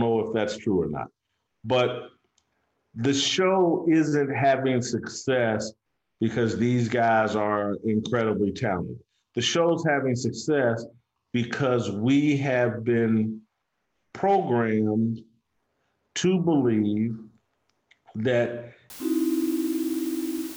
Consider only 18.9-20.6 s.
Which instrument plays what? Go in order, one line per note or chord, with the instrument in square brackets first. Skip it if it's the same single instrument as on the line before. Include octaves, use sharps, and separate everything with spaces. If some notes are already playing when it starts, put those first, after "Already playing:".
[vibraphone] C4 D#4 E4 F#4